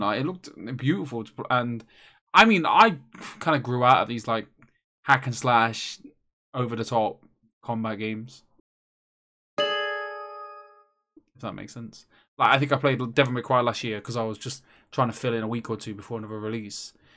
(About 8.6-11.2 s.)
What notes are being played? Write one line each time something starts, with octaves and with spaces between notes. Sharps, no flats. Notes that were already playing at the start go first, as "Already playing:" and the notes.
G#4 A4 D5 D#6 F#7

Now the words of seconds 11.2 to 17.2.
If that makes sense. Like I think I played Devil May Cry last year because I was just trying to fill in a week or two before another release.